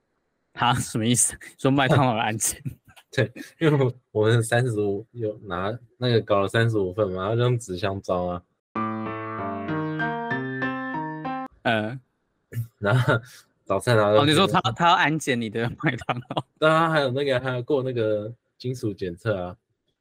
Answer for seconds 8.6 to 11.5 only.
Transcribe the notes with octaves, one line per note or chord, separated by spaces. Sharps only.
A2 D6
A3
G2
D#3
A#3 G6
C3 A6
C4 A6
D#3 A#5
C4 G5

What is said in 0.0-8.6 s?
他什么意思？说麦当劳安检？对，因为我们三十五有拿那个搞了三十五份嘛，然后就用纸箱装啊。